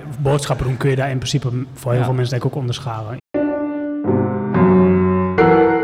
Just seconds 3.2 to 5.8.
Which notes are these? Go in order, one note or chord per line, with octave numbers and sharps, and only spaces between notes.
D4
G#2 C3
F#2 C#4
E3 A4 A#4 F#5 F#6 C7